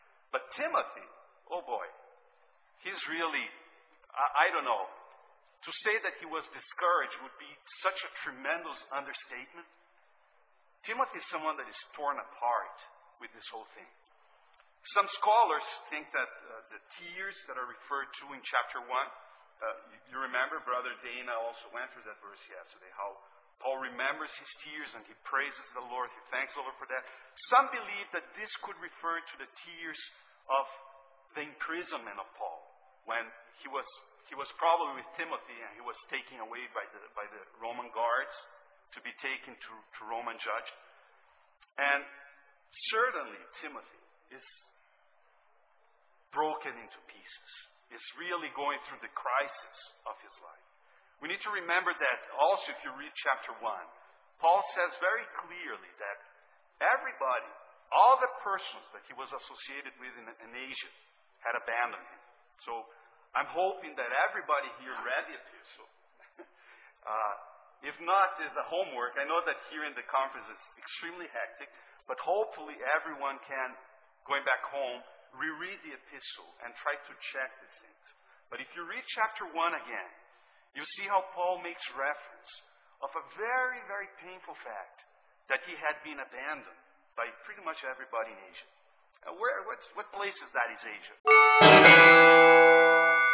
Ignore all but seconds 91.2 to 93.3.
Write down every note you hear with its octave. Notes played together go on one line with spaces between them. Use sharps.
A4 F#5 D6 C#7
F#2 D#3 G3
E3 C4 B4 F#6 C7 C#7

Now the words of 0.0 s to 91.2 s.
But Timothy, oh boy, he's really, I, I don't know, to say that he was discouraged would be such a tremendous understatement. Timothy is someone that is torn apart with this whole thing. Some scholars think that uh, the tears that are referred to in chapter 1, uh, you, you remember Brother Dana also went through that verse yesterday, how Paul remembers his tears and he praises the Lord, he thanks the Lord for that. Some believe that this could refer to the tears of the imprisonment of Paul when he was he was probably with Timothy and he was taken away by the by the Roman guards to be taken to, to Roman judge. And certainly Timothy is broken into pieces, is really going through the crisis of his life. We need to remember that also if you read chapter 1, Paul says very clearly that everybody, all the persons that he was associated with in, in Asia, had abandoned him. So I'm hoping that everybody here read the epistle. uh, if not, as a homework, I know that here in the conference it's extremely hectic, but hopefully everyone can, going back home, reread the epistle and try to check these things. But if you read chapter 1 again, you see how Paul makes reference of a very, very painful fact that he had been abandoned by pretty much everybody in Asia. Uh, where, what place is that is Asia?